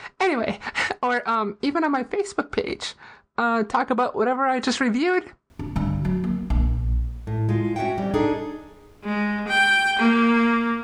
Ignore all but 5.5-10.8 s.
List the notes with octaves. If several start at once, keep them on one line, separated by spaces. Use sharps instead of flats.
D4
G2 D3
F#3
A#3
A#1
A2
G#3 F4
C#4 F#4 E5 F#5 G5
F2 G3
D4 D#4 G#4 A4
G#3
G5
A#3